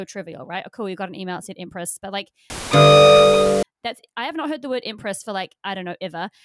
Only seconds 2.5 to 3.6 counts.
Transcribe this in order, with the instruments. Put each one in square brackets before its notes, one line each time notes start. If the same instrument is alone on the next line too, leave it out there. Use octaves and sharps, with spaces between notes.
[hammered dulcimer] G2 F5 [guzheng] D3 [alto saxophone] D5 [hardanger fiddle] D#6